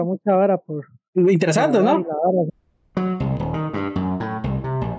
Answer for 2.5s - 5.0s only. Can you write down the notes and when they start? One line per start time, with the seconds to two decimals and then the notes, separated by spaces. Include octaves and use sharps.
2.97 F#3
3.20 C2
3.40 D#1
3.54 D#3
3.74 G2
3.96 F#2
4.20 A2
4.44 C2
4.64 C3
4.81 A#1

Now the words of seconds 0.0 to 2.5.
mucha vara por. Interesante, la ¿no? vara